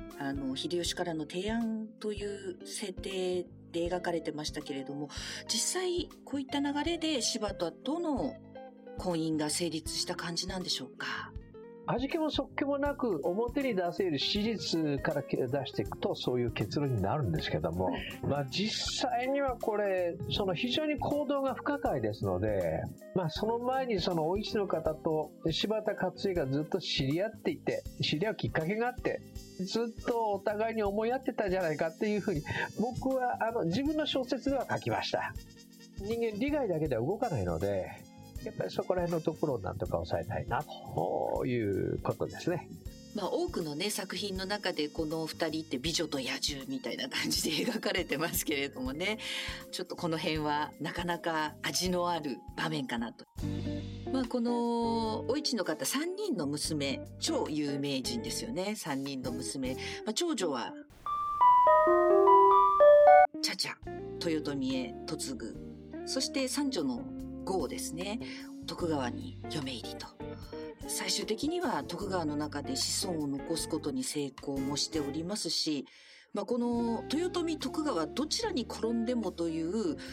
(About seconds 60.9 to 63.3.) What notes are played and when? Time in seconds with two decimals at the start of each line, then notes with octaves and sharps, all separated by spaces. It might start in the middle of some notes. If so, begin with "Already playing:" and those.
61.06 D6
61.41 B5
61.67 D#5
61.87 F4
62.10 G4
62.27 B5
62.51 D6
62.80 D5
63.07 F#5